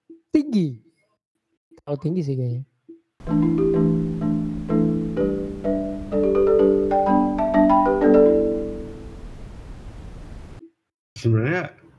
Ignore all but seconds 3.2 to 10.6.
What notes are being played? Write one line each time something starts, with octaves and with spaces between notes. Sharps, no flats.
E3 A3 D4
E4
G4
E3 A3 D4
E3 A3 D4
E3 A3 D4 E4 A4
G3 D4 G4 B4
G3 D4 B4 E5
G3 D4 A4 D5
G4
G4 B4
A4 D5
G3 D4 G4 B4
D5 G5
G3 B3 D4 G5 B5
E5 A5
G3 B3 D4 E5 A5
G5 B5
G4 B4
G3 B3 D4 A4 D5
A4 D5
E4